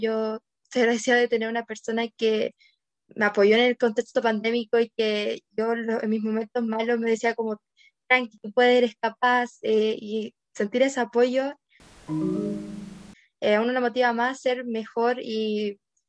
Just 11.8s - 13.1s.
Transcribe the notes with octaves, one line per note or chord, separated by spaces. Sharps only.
D#3 D#4
F#3 F#4
G#3 G#4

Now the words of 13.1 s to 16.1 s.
eh, a uno lo motiva más a ser mejor y,